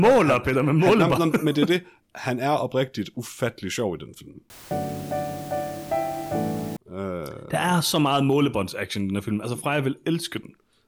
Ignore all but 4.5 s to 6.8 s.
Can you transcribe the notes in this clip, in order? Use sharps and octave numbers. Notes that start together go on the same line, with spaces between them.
G1 F#2 F#3 A3 D5 F#5
D5 F#5
D5 F#5
E5 G5
A1 G2 E3 A3 D5 F#5